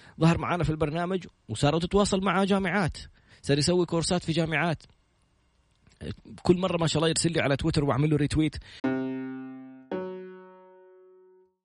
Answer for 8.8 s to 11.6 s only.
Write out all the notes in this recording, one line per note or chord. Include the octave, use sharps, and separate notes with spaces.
C3
F#3